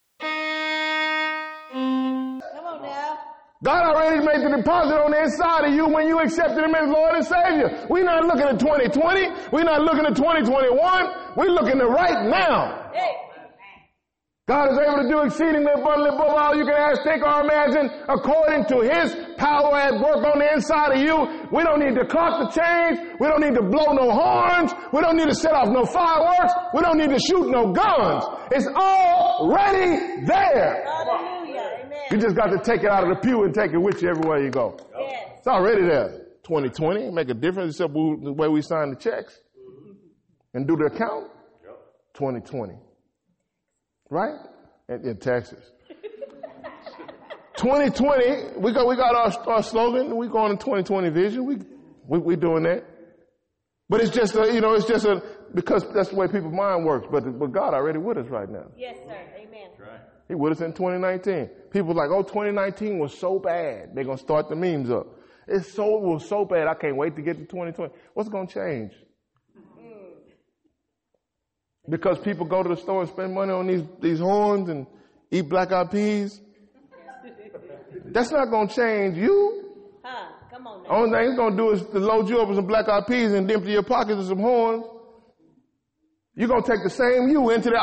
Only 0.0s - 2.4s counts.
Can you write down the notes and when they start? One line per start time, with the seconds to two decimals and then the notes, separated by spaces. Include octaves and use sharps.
0.21 D#4
1.70 C4